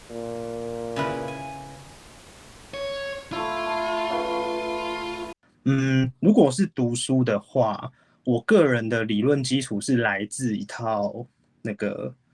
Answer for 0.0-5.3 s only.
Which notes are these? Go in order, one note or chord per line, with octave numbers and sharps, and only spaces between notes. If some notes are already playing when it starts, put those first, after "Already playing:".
A#2
C#3 E4 B4
G#5
C#5
A3 E4 F4
A5
C#3 F#4 B4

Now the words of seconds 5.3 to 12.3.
嗯，如果是读书的话，我个人的理论基础是来自一套那个